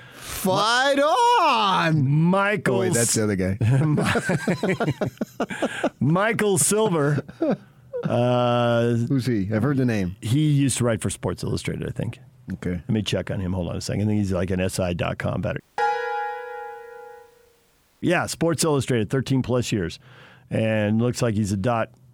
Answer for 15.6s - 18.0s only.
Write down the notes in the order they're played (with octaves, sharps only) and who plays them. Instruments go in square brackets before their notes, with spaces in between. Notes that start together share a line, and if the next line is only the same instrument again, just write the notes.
[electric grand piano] A#4 B4 G#5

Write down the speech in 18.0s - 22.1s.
Yeah, Sports Illustrated, 13 plus years. And looks like he's a dot,